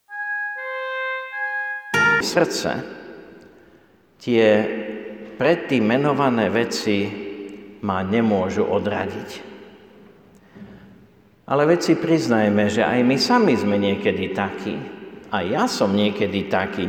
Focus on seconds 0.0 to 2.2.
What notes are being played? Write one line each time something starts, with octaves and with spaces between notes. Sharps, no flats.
G#5
C5
G#5
A#4 A5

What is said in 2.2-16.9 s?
srdce, tie predtým menované veci ma nemôžu odradiť. Ale veď si priznajme, že aj my sami sme niekedy takí. A ja som niekedy taký.